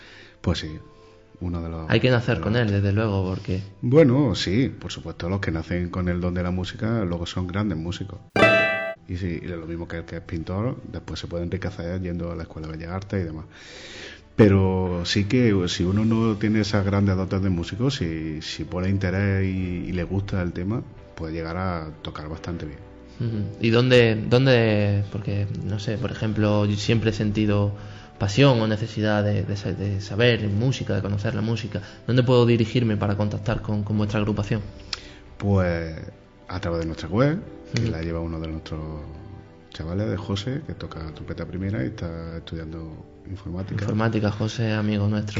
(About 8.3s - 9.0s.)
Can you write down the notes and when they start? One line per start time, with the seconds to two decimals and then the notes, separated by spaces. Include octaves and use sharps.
8.36 G5
8.39 D5
8.42 E5